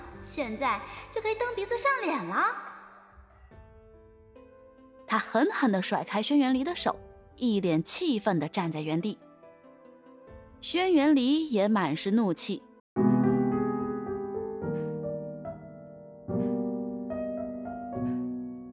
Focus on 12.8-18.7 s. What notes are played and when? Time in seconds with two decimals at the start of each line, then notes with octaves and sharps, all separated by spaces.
12.96 C3 E3 G#3 B3 F#4
13.23 G4
13.51 G#4
13.79 G#4
14.06 G4
14.34 A4
14.62 D#3 G3 A#3 A#4
15.03 D5
15.45 E5
16.28 B2 G3 A#3
17.10 D#5
17.37 E5
17.65 F5
17.93 B2 F#3 B3 C#5